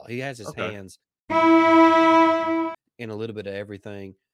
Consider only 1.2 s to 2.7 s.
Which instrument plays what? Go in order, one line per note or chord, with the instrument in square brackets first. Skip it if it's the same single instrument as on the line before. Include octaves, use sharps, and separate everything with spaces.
[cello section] E4